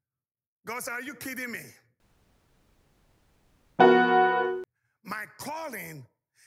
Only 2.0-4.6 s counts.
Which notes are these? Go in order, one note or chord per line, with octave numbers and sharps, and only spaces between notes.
F3 B3 F#4 A#4